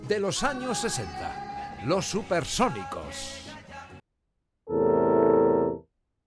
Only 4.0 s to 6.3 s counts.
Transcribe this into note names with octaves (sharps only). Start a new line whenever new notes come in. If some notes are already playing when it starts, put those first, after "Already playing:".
E2 A2 C3 A4 A#4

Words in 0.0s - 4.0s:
de los años 60, los Supersónicos.